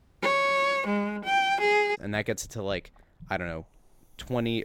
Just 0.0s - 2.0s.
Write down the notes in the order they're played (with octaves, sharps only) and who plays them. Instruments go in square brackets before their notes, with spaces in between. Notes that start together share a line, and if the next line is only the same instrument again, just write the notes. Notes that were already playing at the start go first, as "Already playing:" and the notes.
[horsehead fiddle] C#5
G#3
G5
G#4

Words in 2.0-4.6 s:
and that gets it to like I don't know 20